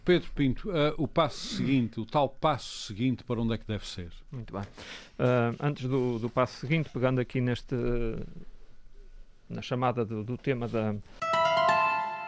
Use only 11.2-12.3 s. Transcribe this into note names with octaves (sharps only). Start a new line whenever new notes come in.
E5
B5
F5
C6
A5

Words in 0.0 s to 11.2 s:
Pedro Pinto, uh, o passo seguinte, o tal passo seguinte, para onde é que deve ser? Muito bem. Uh, antes do, do, passo seguinte, pegando aqui neste, na chamada do, do tema da,